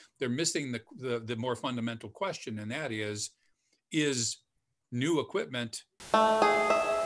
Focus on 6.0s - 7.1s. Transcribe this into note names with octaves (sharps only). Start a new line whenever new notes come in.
A3
G#4
E5